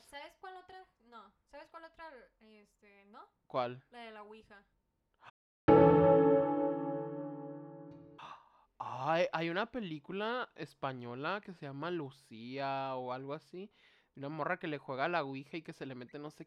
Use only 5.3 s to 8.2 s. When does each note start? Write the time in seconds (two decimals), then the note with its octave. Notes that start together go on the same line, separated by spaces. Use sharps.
5.68 D3 E3 C#4 A4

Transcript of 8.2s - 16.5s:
Ay, hay una película española que se llama Lucía o algo así. Una morra que le juega a la Ouija y que se le mete no sé